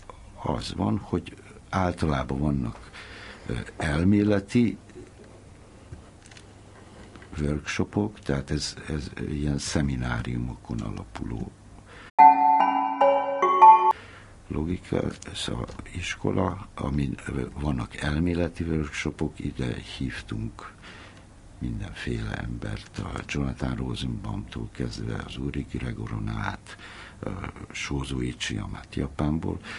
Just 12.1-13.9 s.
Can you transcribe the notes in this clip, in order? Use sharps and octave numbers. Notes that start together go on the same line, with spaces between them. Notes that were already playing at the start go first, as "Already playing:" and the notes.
C#4 F#5 A5
C#4 G#5 B5
C#5 G#5 B5
F#4 C#6
A5 C#6